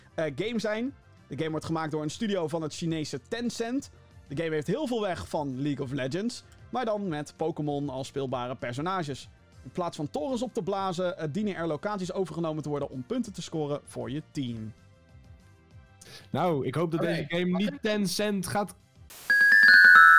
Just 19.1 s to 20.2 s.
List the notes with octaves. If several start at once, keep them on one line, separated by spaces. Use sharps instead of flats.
G#6
G#6
A6
G#6
F#6
G6
F#6
E6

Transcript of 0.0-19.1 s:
eh, game zijn. De game wordt gemaakt door een studio van het Chinese Tencent. De game heeft heel veel weg van League of Legends. Maar dan met Pokémon als speelbare personages. In plaats van torens op te blazen, eh, dienen er locaties overgenomen te worden om punten te scoren voor je team. Nou, ik hoop dat deze game niet 10 cent gaat